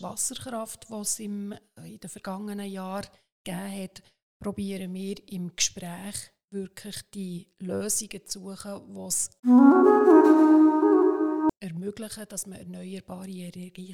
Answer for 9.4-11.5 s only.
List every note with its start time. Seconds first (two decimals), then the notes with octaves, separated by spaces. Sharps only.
9.45 B3
9.58 C#4
9.72 F#4
9.84 G#4
10.05 F#4
10.11 D#4
10.24 D#4
10.36 D#4
10.83 G#4
10.93 F#4
11.02 D#4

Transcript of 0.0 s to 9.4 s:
Wasserkraft, was im, in den vergangenen Jahren gegeben hat, probieren wir im Gespräch wirklich die Lösungen zu suchen, die es